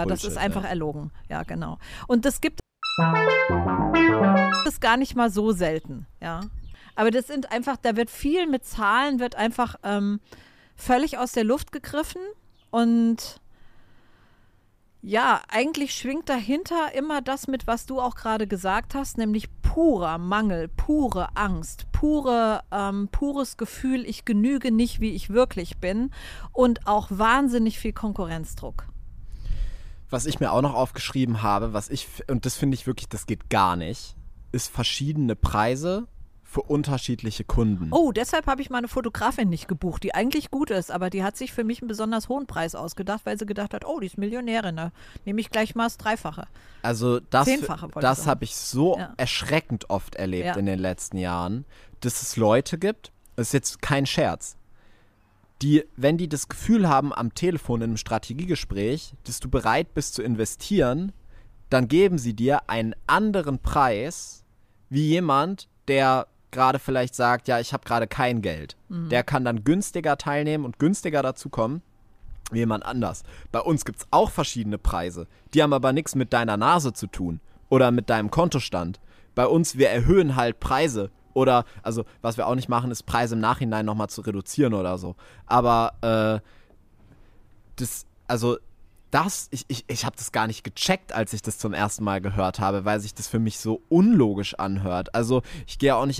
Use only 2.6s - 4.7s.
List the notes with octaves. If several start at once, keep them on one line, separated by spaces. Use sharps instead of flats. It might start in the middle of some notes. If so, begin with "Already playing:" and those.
E6
E3
A4
C5
F2
F#2
G#1
E4
A2
G3
C#5
E6